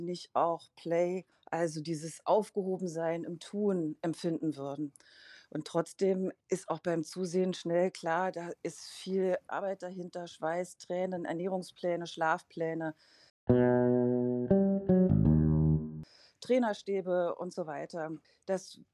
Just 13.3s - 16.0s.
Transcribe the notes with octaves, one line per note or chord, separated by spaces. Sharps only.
B2
G3
F#3
G#1
D#2